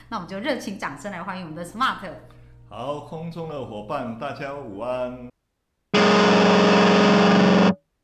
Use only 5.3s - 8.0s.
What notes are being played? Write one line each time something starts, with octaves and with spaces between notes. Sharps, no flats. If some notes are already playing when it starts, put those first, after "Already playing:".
F#2 G#3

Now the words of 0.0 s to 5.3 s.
那我们就热情掌声来欢迎我们的 Smart。好，空中的伙伴，大家午安。